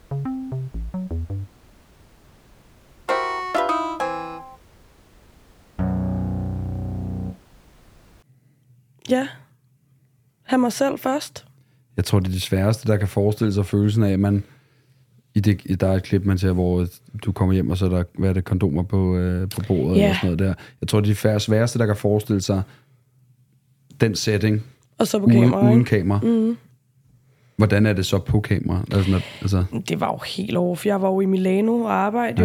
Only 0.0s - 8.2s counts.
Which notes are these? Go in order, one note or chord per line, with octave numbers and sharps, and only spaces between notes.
C#3
C4
C3
A1
F#3
E2
G2
E4 F#4 G4 A#4 C5
D4 F4 G4 B4 E5
D#4 E4
E3 C4 G#5
B1 F#2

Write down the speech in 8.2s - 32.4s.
Ja, have mig selv først. Jeg tror, det er det sværeste, der kan forestille sig følelsen af, at man... I det, der er et klip, man ser, hvor du kommer hjem, og så er der, hvad er det, kondomer på, øh, på bordet Ja. eller sådan noget der. Jeg tror, det er det færre- sværeste, der kan forestille sig den setting, Og så på uden, kamera, uden kamera. Mm. Hvordan er det så på kamera? Altså, altså, Det var jo helt over, for jeg var jo i Milano og arbejdede